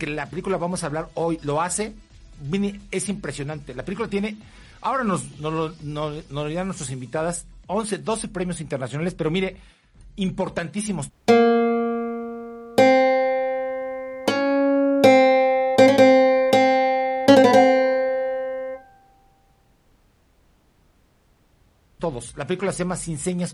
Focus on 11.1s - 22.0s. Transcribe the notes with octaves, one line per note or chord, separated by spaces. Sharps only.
A#3
C4
C#4
C4
C4
C#4
C4
C4
C#4
C4
B3
C4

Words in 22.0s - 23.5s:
todos. La película se llama Sin Señas